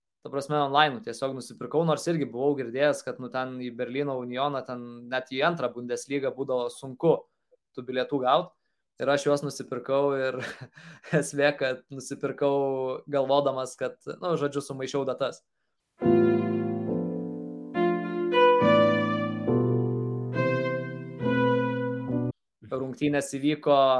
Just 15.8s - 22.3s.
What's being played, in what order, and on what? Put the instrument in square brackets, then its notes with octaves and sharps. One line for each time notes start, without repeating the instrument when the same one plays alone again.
[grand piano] A2 E3 G3 B3 [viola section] F4
[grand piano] F3 B3 D4 A4 C5
[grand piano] F3 A3 D4 [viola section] F4
[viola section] F4
B4
[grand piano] A2 E3 B3 D4 [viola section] D5
[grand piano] B2 G3 B3 F4 A4
[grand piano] C3 E3 B3 E4 [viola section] C5
[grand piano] B2 A3 C4 [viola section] B4
[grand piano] B2 B3 D4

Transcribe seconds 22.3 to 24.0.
Rungtynės įvyko